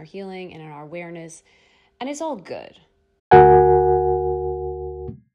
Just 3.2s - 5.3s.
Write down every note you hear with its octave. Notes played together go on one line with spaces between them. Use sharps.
D2 F#4 A#4 F#5 G#5